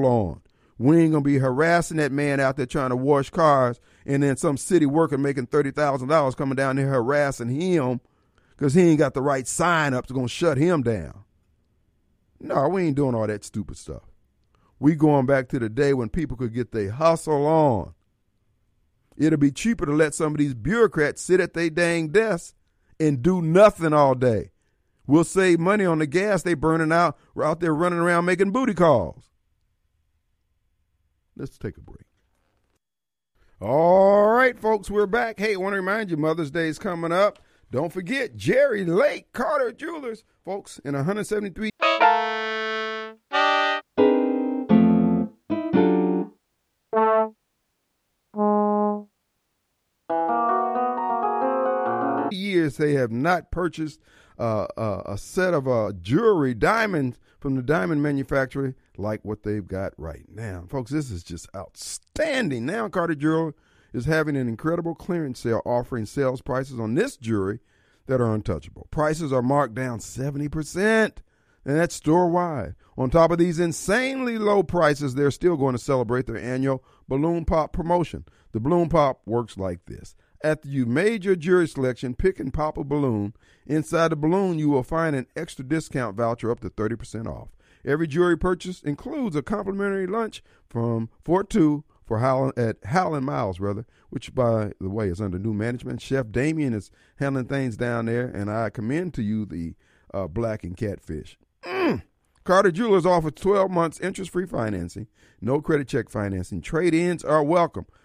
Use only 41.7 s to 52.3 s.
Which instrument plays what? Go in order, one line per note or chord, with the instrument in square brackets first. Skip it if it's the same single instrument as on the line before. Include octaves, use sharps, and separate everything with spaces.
[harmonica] E4 C#5 [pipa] D#5
[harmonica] A3 [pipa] A#4 F5 A5
[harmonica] D4 G4 D#5
[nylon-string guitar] C4 D4 D#4 G#4 A#4 B4
E2 F3 A3 C4 C#5
D#4 E4
F#3 C#4 D4 F4 G4 A4
[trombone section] A3
[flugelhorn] G#3
[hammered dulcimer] E3
A#3
F#4
B3
A#5
A#3
G#4
C4
F#5
A#2
C#3
D3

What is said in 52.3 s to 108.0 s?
years, they have not purchased uh, uh, a set of uh, jewelry, diamonds from the diamond manufacturer like what they've got right now. Folks, this is just outstanding. Now, Carter Jewelry is having an incredible clearance sale offering sales prices on this jewelry that are untouchable. Prices are marked down 70%, and that's store wide. On top of these insanely low prices, they're still going to celebrate their annual Balloon Pop promotion. The Balloon Pop works like this. After you made your jewelry selection, pick and pop a balloon. Inside the balloon, you will find an extra discount voucher up to 30% off. Every jewelry purchase includes a complimentary lunch from Fort 2 for Howland, at Howland Miles, rather, which, by the way, is under new management. Chef Damien is handling things down there, and I commend to you the uh, black and catfish. Mm. Carter Jewelers offers 12 months interest free financing, no credit check financing. Trade ins are welcome.